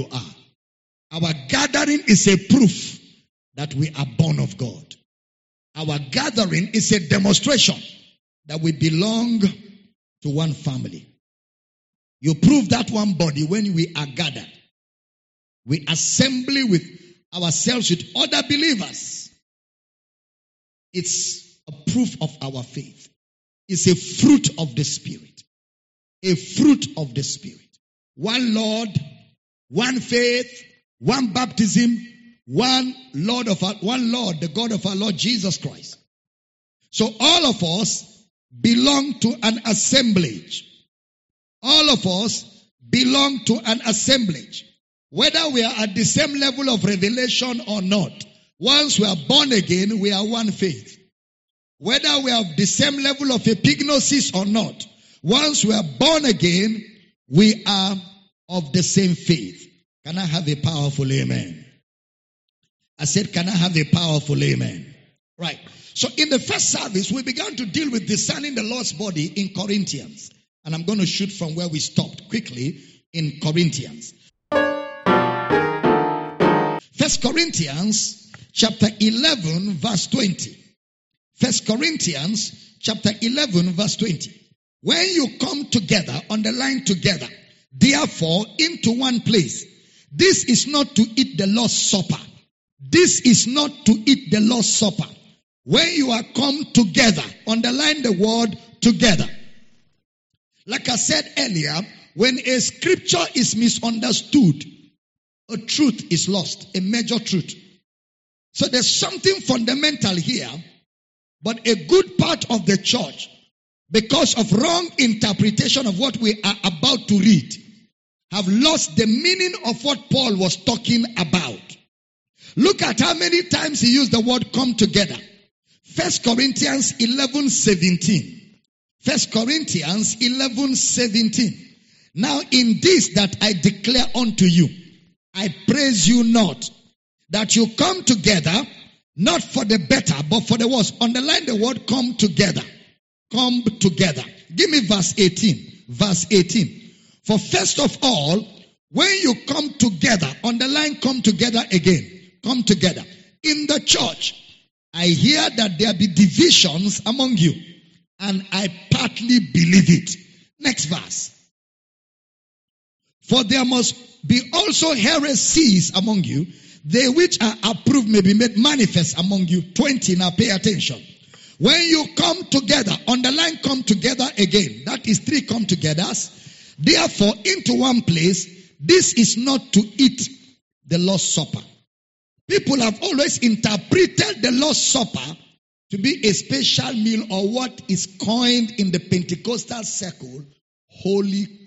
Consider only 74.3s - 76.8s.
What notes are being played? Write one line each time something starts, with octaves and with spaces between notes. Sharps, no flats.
D4 C#5
B2 F3 G3
D#3 G#4 A#4
D3 D#3 F3 A3
D3 D#3 F3 F#3 G#3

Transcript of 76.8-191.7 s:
First Corinthians chapter 11 verse 20. First Corinthians chapter 11 verse 20. When you come together, underline together, therefore into one place. This is not to eat the Lord's supper. This is not to eat the Lord's supper. When you are come together, underline the word together. Like I said earlier, when a scripture is misunderstood, a truth is lost, a major truth. So there's something fundamental here, but a good part of the church, because of wrong interpretation of what we are about to read, have lost the meaning of what Paul was talking about. Look at how many times he used the word come together. First Corinthians 11, 17. First Corinthians 11, 17. Now in this that I declare unto you, I praise you not that you come together, not for the better, but for the worse. Underline the word come together. Come together. Give me verse 18. Verse 18. For first of all, when you come together, underline come together again. Come together. In the church, I hear that there be divisions among you, and I partly believe it. Next verse. For there must be also heresies among you. They which are approved may be made manifest among you. 20. Now pay attention. When you come together, underline come together again. That is three come togethers. Therefore, into one place, this is not to eat the Lord's Supper. People have always interpreted the Lord's Supper to be a special meal or what is coined in the Pentecostal circle, Holy